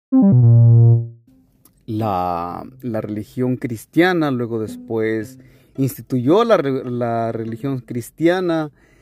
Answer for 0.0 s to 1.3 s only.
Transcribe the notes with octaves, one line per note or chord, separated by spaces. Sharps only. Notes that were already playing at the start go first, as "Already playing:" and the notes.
C4
G3
B2
A#2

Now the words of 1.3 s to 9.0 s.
la, religión cristiana, luego después instituyó la, religión cristiana